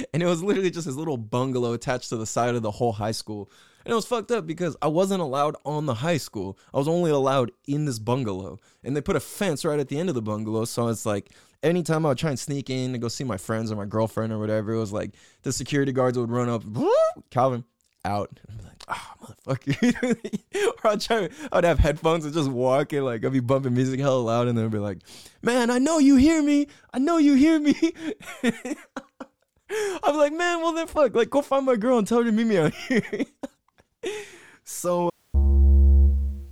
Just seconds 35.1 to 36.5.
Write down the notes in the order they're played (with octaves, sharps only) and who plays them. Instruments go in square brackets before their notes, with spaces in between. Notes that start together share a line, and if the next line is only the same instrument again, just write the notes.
[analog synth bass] C#2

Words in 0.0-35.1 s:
and it was literally just this little bungalow attached to the side of the whole high school. And it was fucked up because I wasn't allowed on the high school. I was only allowed in this bungalow, and they put a fence right at the end of the bungalow. So it's like anytime I would try and sneak in to go see my friends or my girlfriend or whatever, it was like the security guards would run up, Calvin, out. Be like, ah, oh, motherfucker. or I'd try, I'd have headphones and just walk and like I'd be bumping music hella loud and then I'd be like, man, I know you hear me. I know you hear me. I'm like, man, well then fuck, like go find my girl and tell her to meet me out here. so